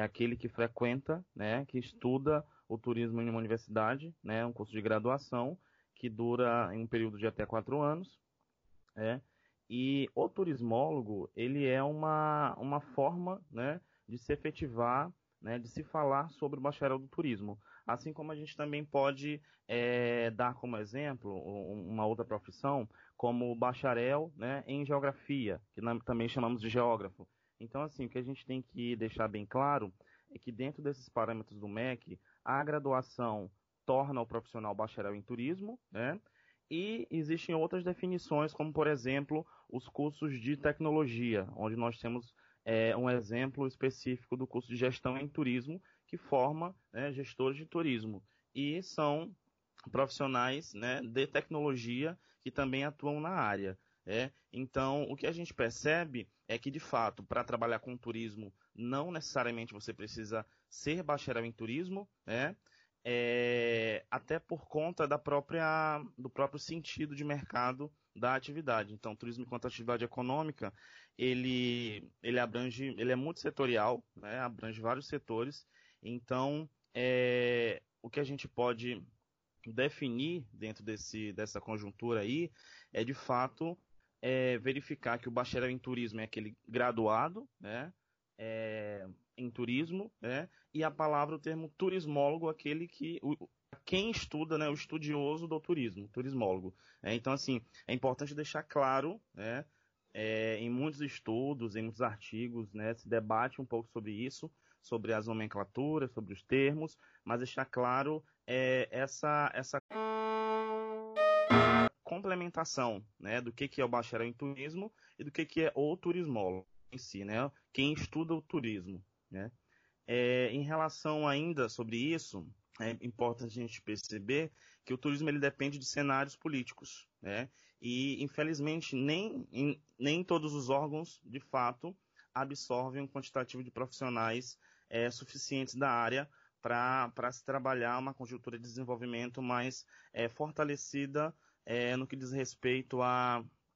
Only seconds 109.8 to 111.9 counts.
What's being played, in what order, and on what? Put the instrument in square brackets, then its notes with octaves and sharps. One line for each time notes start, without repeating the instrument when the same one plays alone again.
[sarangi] A3
D#5
[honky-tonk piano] E2 A#2 [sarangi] E5